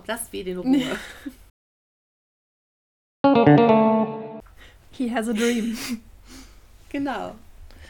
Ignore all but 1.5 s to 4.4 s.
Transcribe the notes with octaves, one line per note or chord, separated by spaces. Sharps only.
C#4
A#3
D3
A#3
A3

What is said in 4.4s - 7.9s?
He has a dream. Genau